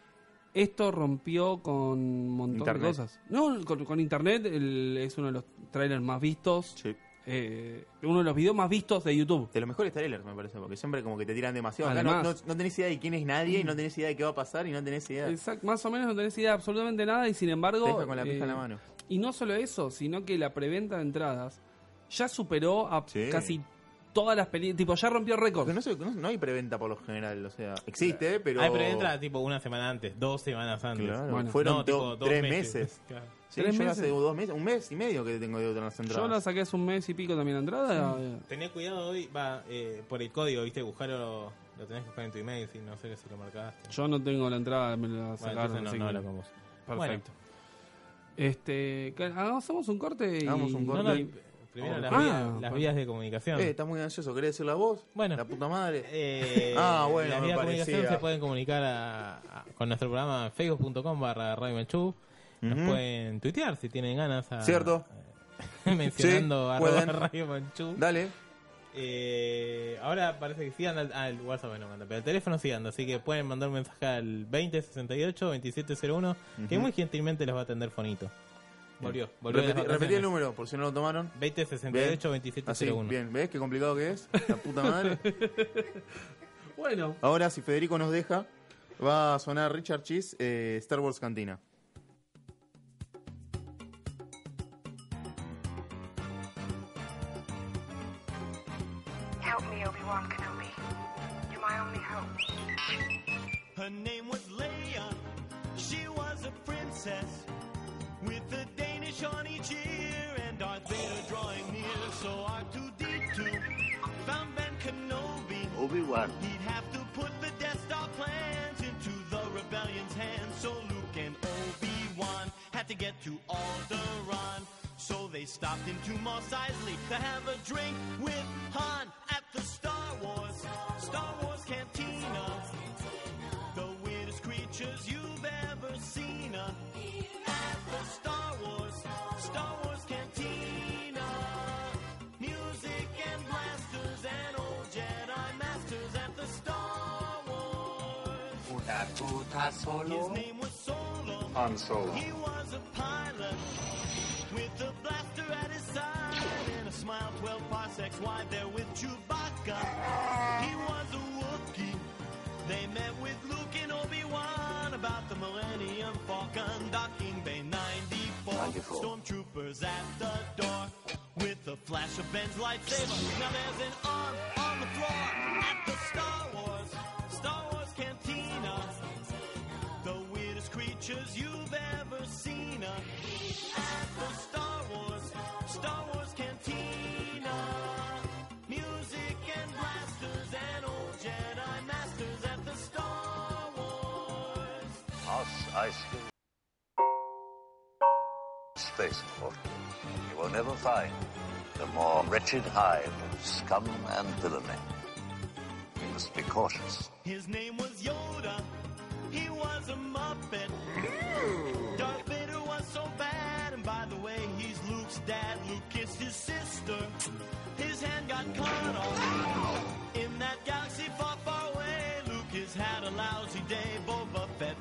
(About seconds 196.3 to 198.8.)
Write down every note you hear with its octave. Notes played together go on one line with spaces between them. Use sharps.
G4 C5 F5 G5 A#5
C#5 G#5 A#5 B5 C#6